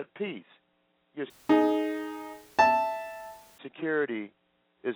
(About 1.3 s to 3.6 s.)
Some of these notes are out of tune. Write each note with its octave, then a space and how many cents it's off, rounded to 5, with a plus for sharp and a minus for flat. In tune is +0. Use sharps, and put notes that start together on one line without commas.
D#4 +0 G#4 +20
E5 +0 A5 +0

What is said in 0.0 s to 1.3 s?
at peace. Your